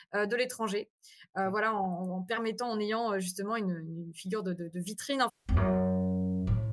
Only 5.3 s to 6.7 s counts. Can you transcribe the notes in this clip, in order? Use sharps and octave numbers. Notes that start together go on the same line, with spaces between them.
E2
F#2
A2